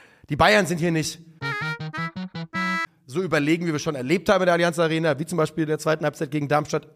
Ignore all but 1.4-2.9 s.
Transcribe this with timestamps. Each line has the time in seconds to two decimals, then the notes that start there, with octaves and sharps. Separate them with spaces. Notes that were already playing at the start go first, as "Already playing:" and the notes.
1.42 C#3 A#4
1.52 G#4
1.61 D#3 A#4
1.80 D#3
1.94 D#4
1.98 E3 E4
2.16 F#3
2.35 E3
2.54 F#3 E4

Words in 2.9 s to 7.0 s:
so überlegen, wie wir schon erlebt haben in der Allianz Arena, wie zum Beispiel in der zweiten Halbzeit gegen Darmstadt.